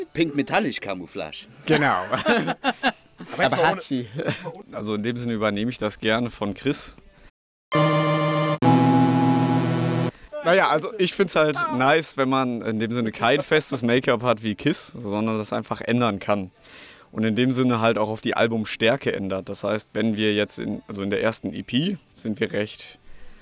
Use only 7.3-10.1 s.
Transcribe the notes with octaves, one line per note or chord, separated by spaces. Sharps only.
D#3 D5 C6
B2 E3 C4 G#5